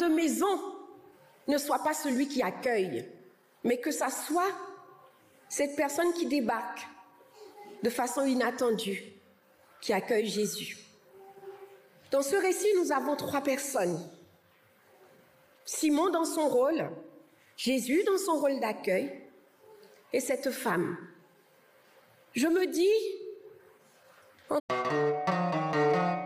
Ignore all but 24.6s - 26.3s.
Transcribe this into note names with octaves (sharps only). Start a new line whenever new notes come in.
B2
B2
D3
F#3
F3
D#3
D3
F3